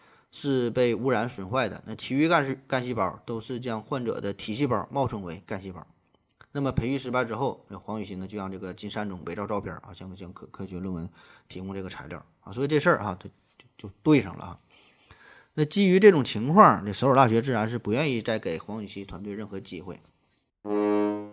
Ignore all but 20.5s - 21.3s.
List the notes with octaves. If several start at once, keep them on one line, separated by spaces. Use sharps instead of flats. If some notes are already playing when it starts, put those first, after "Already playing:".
G#2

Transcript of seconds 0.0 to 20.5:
是被污染损坏的，那其余干细干细胞都是将患者的体细胞冒充为干细胞。那么培育失败之后，那黄禹锡呢就让这个金善中伪造照片啊，向向科科学论文提供这个材料啊，所以这事儿啊就就对上了啊。那基于这种情况，这首尔大学自然是不愿意再给黄禹锡团队任何机会。